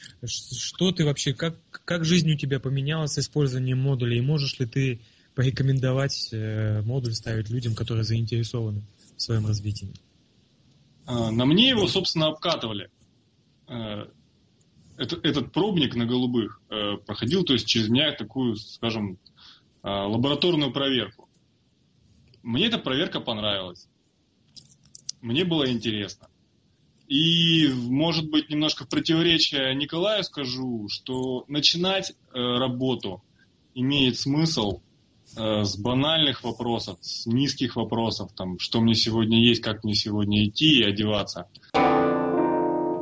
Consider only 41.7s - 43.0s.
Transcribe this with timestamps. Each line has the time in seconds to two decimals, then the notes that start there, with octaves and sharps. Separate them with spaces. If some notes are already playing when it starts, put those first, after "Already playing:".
41.74 F2 D3 E3 B3 C4 D4
42.34 D#4 F4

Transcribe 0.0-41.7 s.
что ты вообще, как, как жизнь у тебя поменялась с использованием модулей, и можешь ли ты порекомендовать э, модуль ставить людям, которые заинтересованы в своем развитии? А, на мне его, собственно, обкатывали. Э, этот, этот пробник на голубых э, проходил, то есть через меня такую, скажем, э, лабораторную проверку. Мне эта проверка понравилась. Мне было интересно. И, может быть, немножко в противоречие Николаю скажу, что начинать работу имеет смысл с банальных вопросов, с низких вопросов, там, что мне сегодня есть, как мне сегодня идти и одеваться.